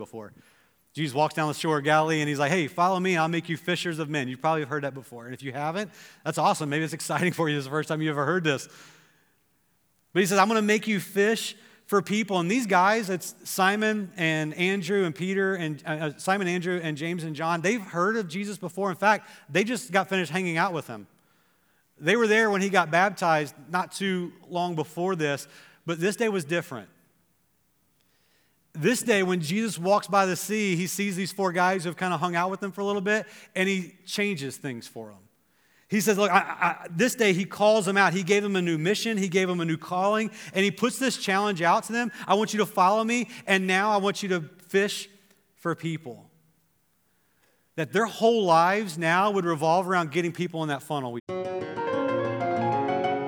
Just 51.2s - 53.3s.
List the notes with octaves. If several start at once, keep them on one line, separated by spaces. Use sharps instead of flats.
F#3
F#3
D#3
D#3 A#4
C5
C#4
C5
A#2 C5
C#5
C4
F3 F5
F5
A#2 G#5
C#3 G#5
F#3 F#5
C#3 F#5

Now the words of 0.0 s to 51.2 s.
before. Jesus walks down the shore of Galilee and he's like, hey, follow me, I'll make you fishers of men. You probably heard that before. And if you haven't, that's awesome. Maybe it's exciting for you. This is the first time you ever heard this. But he says, I'm going to make you fish for people. And these guys, it's Simon and Andrew and Peter and uh, uh, Simon, Andrew, and James and John, they've heard of Jesus before. In fact, they just got finished hanging out with him. They were there when he got baptized not too long before this, but this day was different. This day, when Jesus walks by the sea, he sees these four guys who have kind of hung out with him for a little bit, and he changes things for them. He says, Look, I, I, this day he calls them out. He gave them a new mission, he gave them a new calling, and he puts this challenge out to them. I want you to follow me, and now I want you to fish for people. That their whole lives now would revolve around getting people in that funnel we